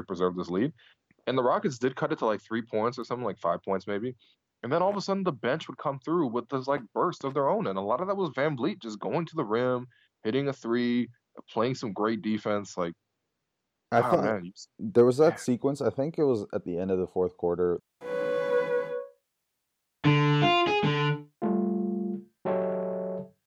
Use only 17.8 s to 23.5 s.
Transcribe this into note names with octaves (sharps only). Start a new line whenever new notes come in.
B4 C#5
D3
F4
G#4
D3
G3 A3 F4
F#3 G4 A4 C#5 D#5 E5